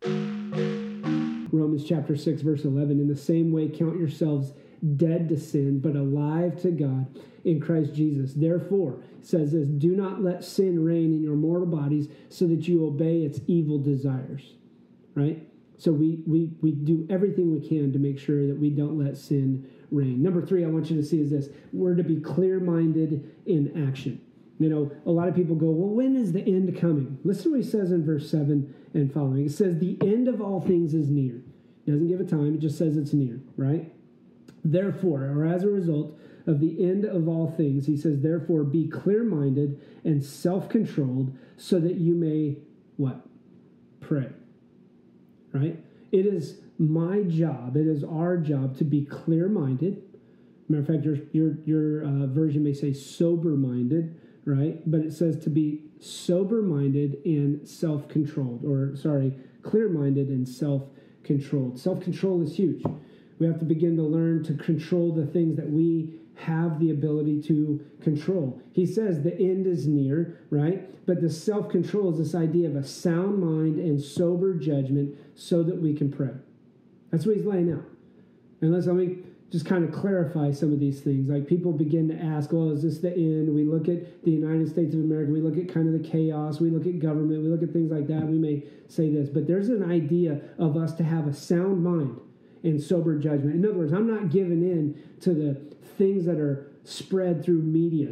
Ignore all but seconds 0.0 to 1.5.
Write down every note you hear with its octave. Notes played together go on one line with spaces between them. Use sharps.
D#3 G#3 F#4 A#4
D#3 G#3 F#4 A#4
D#3 A#3 D#4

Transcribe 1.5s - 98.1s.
Romans chapter 6, verse 11. In the same way, count yourselves dead to sin, but alive to God in Christ Jesus. Therefore, says this, do not let sin reign in your mortal bodies so that you obey its evil desires. Right? So we we we do everything we can to make sure that we don't let sin reign. Number three, I want you to see is this: we're to be clear-minded in action. You know, a lot of people go, well, when is the end coming? Listen what he says in verse 7 and following. It says, the end of all things is near. It doesn't give a time, it just says it's near, right? Therefore, or as a result of the end of all things, he says, therefore, be clear minded and self controlled so that you may what? Pray. Right? It is my job, it is our job to be clear minded. Matter of fact, your, your, your uh, version may say sober minded, right? But it says to be sober minded and self controlled, or sorry, clear minded and self controlled. Self control is huge. We have to begin to learn to control the things that we have the ability to control. He says the end is near, right? But the self control is this idea of a sound mind and sober judgment so that we can pray. That's what he's laying out. And let's let me just kind of clarify some of these things. Like people begin to ask, well, is this the end? We look at the United States of America, we look at kind of the chaos, we look at government, we look at things like that. We may say this, but there's an idea of us to have a sound mind and sober judgment. In other words, I'm not giving in to the things that are spread through media,